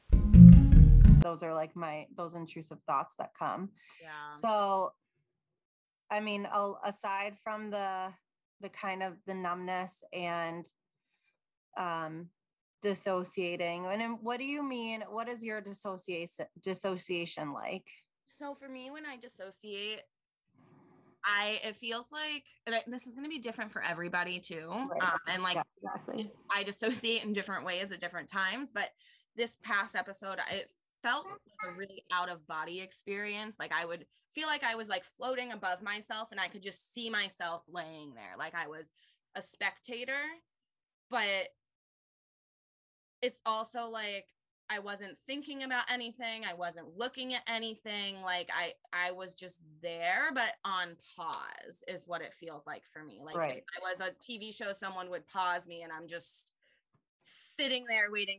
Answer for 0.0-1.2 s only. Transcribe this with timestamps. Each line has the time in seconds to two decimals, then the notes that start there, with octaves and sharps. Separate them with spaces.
0.13 G#3
0.34 B2 F3
0.52 B3 C#4
0.72 E1 D#3
1.05 D3 G#3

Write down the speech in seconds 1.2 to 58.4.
those are like my those intrusive thoughts that come. yeah. So, I mean, aside from the the kind of the numbness and um dissociating, and what do you mean? What is your dissociation dissociation like? So for me, when I dissociate, I it feels like and I- this is going to be different for everybody too, Right. um, and like yeah, exactly. I dissociate in different ways at different times. But this past episode, I- it felt like a really out of body experience. Like I would feel like I was like floating above myself, and I could just see myself laying there, like I was a spectator. But it's also like I wasn't thinking about anything. I wasn't looking at anything. Like I I was just there but on pause is what it feels like for me. Like Right. if I was a TV show someone would pause me and I'm just sitting there waiting